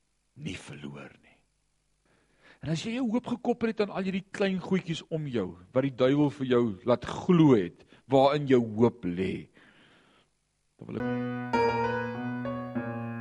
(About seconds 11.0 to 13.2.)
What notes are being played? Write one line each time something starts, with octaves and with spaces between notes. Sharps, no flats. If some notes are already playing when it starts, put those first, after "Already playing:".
Already playing: B2 B4
A#2 A#4
A#4
B4
B2
C#5
A#2